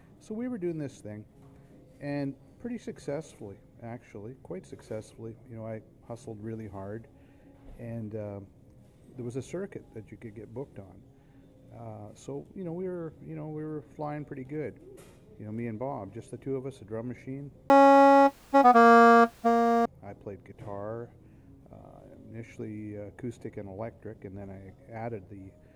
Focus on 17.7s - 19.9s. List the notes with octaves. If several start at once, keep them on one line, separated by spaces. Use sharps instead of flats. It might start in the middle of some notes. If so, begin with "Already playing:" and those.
Already playing: C#4
C#4
B3
A#3
A#3